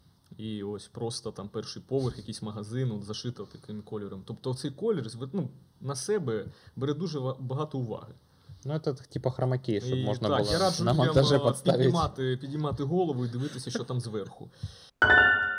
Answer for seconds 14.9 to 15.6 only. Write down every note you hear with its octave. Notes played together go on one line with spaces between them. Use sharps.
F#6
A6
F6